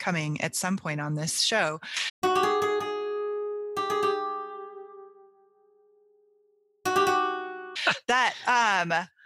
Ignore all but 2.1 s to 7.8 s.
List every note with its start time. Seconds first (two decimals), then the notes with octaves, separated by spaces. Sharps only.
2.23 F#4
2.35 G4
2.43 G#4
2.62 G#4
2.80 G#4
3.77 G4
3.90 G#4
4.03 G4
6.85 F#4
6.96 G4
7.07 F#4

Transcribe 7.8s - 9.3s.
that, um,